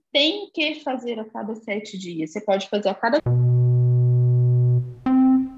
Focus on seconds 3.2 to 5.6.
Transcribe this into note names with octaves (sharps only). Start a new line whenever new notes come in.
B2
C4